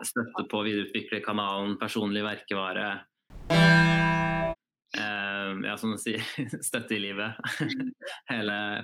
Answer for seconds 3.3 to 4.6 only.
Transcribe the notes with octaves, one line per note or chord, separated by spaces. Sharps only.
E3 G3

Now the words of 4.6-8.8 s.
eh, ja, som du sier, støtte i livet. Hele,